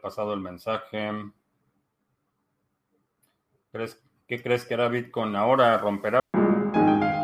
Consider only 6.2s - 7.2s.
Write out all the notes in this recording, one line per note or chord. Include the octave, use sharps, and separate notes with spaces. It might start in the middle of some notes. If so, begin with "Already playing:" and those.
C2 A#2 G#3
A#1 G#2 D#3 G#3 G#5
G5
F5